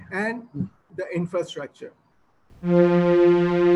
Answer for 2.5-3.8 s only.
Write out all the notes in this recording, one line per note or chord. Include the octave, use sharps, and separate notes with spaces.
F3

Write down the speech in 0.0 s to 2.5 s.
and the infrastructure.